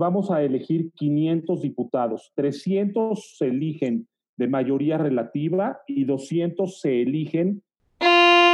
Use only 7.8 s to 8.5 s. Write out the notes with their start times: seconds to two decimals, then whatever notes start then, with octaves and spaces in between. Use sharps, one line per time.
8.02 F4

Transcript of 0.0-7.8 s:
vamos a elegir 500 diputados, 300 se eligen de mayoría relativa y 200 se eligen